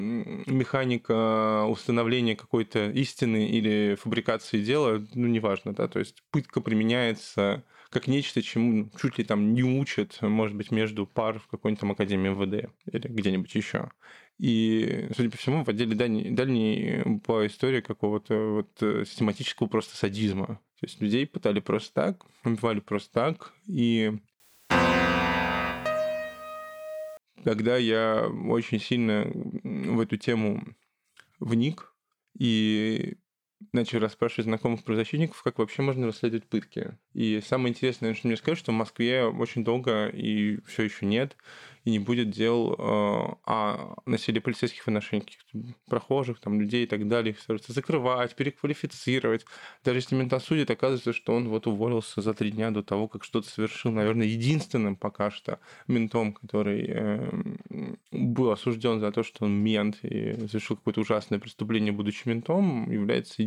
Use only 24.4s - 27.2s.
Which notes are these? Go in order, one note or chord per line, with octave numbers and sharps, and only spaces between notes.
C2 F2 B3 C5
D#5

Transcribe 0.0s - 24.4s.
механика установления какой-то истины или фабрикации дела, ну, неважно, да, то есть пытка применяется как нечто, чему чуть ли там не учат, может быть, между пар в какой-нибудь там академии МВД или где-нибудь еще. И, судя по всему, в отделе дальней, дальней была история какого-то вот э, систематического просто садизма. То есть людей пытали просто так, убивали просто так. И